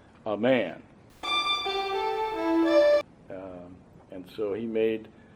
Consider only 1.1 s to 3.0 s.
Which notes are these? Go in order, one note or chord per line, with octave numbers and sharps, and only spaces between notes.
D6
G4
A4
E4
D5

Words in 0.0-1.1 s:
a man,